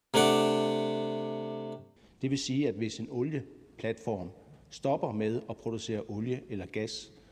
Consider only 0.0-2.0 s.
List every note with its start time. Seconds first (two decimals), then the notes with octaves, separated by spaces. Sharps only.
0.14 C3 A3 D4 F#5 D6